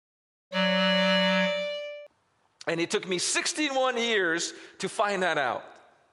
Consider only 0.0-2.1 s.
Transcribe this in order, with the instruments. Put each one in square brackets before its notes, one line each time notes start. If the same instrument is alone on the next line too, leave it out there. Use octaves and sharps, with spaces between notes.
[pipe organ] F#3 [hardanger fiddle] D5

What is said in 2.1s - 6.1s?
And it took me 61 years to find that out.